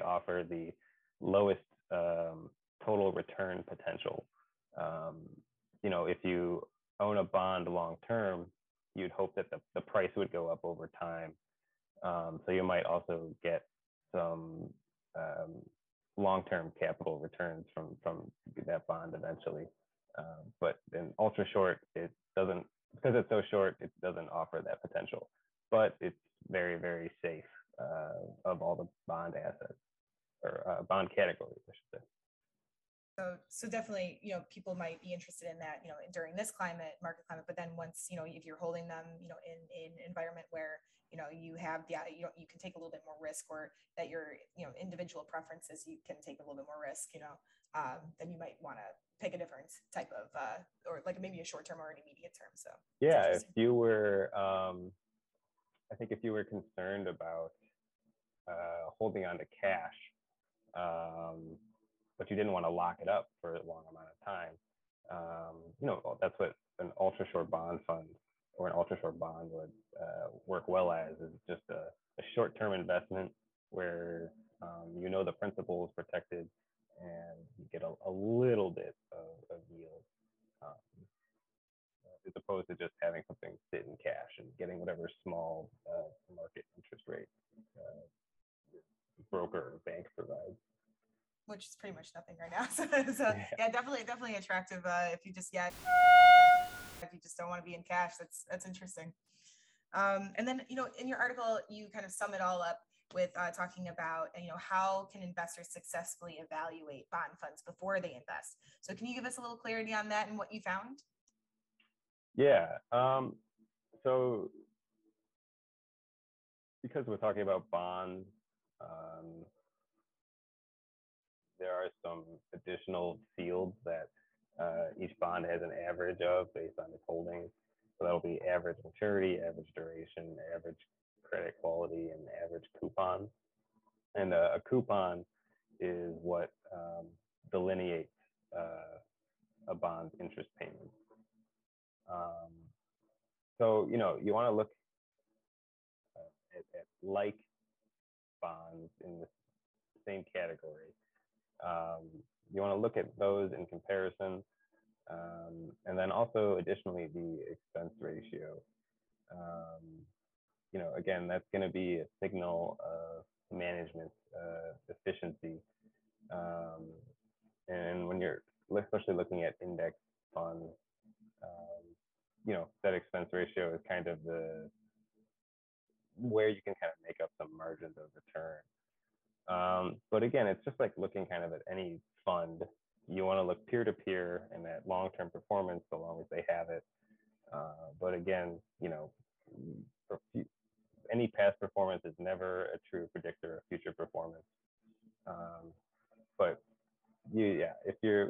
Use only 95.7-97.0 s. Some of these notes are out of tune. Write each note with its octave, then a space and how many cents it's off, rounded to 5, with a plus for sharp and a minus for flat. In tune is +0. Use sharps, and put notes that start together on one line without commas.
F#5 -45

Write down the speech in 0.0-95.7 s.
offer the lowest um, total return potential. Um, you know, if you own a bond long term, you'd hope that the, the price would go up over time. Um, so you might also get some um, long-term capital returns from from that bond eventually. Um, but in ultra short, it doesn't because it's so short, it doesn't offer that potential. But it's very very safe uh, of all the bond assets or uh, bond categories, I should say. So, so definitely, you know, people might be interested in that, you know, during this climate, market climate. But then once, you know, if you're holding them, you know, in in environment where, you know, you have the, you know, you can take a little bit more risk, or that your, you know, individual preferences, you can take a little bit more risk, you know, um, then you might want to pick a different type of, uh, or like maybe a short term or an immediate term. So yeah, if you were, um, I think if you were concerned about uh, holding on to cash. Um, but you didn't want to lock it up for a long amount of time. Um, you know, that's what an ultra short bond fund or an ultra short bond would uh, work well as is just a, a short term investment where um, you know the principal is protected and you get a, a little bit of, of yield um, as opposed to just having something sit in cash and getting whatever small uh, market interest rate uh, broker or bank provides which is pretty much nothing right now. so, so yeah. yeah. definitely, definitely attractive. Uh, if you just, yeah,